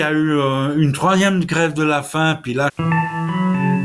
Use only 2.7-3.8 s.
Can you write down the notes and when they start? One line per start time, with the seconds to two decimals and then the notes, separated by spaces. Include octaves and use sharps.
2.79 E3
2.92 A5
3.04 E3
3.28 F#3 B5
3.54 C#3 A5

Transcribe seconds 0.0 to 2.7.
a eu euh, une troisième grève de la faim, puis là,